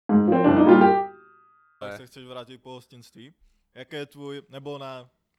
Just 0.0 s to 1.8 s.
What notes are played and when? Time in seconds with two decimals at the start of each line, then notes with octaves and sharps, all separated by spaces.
0.09 G#2
0.27 F3 C4
0.44 C2 D4
0.56 D#4
0.64 A#2 G3 F4
0.81 G4